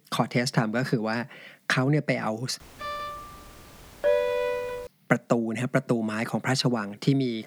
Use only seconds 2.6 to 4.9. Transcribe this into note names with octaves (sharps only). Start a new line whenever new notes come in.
D5
B4 D5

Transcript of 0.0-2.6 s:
คอร์เทสทำก็คือว่าเขาเนี่ยไปเอา